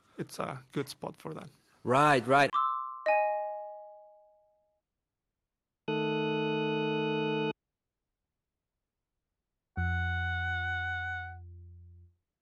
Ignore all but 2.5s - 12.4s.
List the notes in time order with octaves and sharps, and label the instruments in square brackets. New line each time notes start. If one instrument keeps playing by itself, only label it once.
[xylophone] C6 D6 E6
D#5 G#5
[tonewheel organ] D#3 A3 A4 D#6 F#6
[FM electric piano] F2 [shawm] F#5